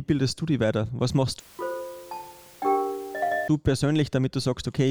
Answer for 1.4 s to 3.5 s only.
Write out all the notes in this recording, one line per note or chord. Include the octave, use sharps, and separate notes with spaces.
F4 A4 C5
A5
D4 G4 A#4 G5
D#5
F5
D#5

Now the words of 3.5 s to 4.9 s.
du persönlich, damit du sagst, okay,